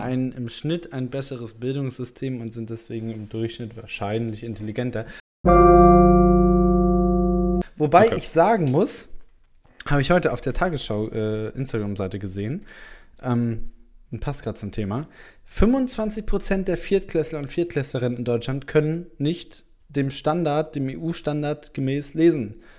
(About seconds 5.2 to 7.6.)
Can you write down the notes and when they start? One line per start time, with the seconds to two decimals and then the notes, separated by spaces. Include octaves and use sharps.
5.44 G#1 F#3 F4 C5 F5 D6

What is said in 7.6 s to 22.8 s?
Wobei Okay. ich sagen muss, habe ich heute auf der Tagesschau äh, Instagram-Seite gesehen, ähm, und passt gerade zum Thema, 25% der Viertklässler und Viertklässlerinnen in Deutschland können nicht dem Standard, dem EU-Standard gemäß lesen.